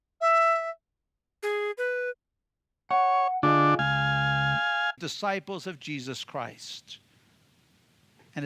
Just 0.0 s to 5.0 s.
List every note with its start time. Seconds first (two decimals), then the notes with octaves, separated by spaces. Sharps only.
0.20 E5
1.43 G#4
1.78 B4
2.91 C#5 F#5
3.43 D3 D4 F4 G#4 D#5
3.79 C#2 F5 G#5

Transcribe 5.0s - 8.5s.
disciples of Jesus Christ. And